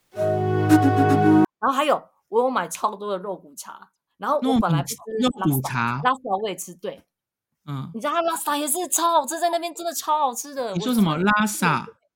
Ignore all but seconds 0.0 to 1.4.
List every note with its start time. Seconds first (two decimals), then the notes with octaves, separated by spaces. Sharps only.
0.17 G#2 D#3 G#3 F#4 D#5
0.70 D#4
0.83 C#4
0.97 C#4
1.09 C#4
1.23 D#4